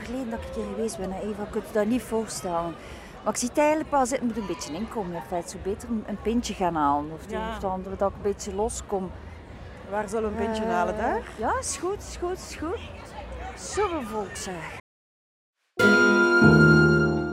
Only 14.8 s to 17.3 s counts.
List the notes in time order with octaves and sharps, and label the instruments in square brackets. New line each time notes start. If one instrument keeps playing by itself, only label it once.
[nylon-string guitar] G#3 B3 B4 [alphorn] F4 [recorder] F6
[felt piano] D#2 A3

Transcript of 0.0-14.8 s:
geleden dat ik hier geweest ben, hè, Eva. Ik kan je dat niet voorstellen. Maar ik zie het eigenlijk wel zitten, moet een beetje inkomen. In feite, zo beter een, een pintje gaan halen. Of het Ja. het andere, dat ik een beetje loskom. Waar zullen we een pintje Eh, halen daar? Ja, is goed, is goed, is goed. Zoveel volk zeg.